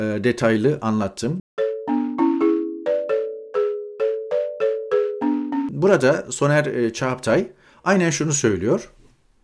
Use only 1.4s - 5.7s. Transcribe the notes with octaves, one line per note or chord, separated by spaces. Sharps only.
A4 C#5
B3 D4
C#4 E4
E4 G#4
B4 D5
A4 C#5
G#4 B4
A4 C#5
B4 D5
A4 C#5
G#4 B4
B3 D4
C#4